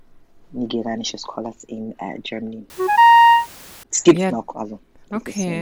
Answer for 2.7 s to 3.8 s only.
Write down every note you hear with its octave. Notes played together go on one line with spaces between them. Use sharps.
F#4
G#5
A#5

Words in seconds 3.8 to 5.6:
Es gibt ja. noch, also okay.